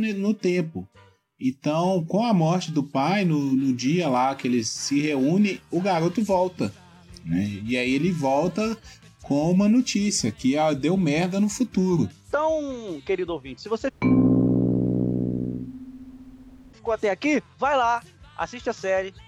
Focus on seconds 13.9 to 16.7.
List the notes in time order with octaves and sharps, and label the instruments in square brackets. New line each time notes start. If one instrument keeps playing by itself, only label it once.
[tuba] B1 [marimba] B3 C4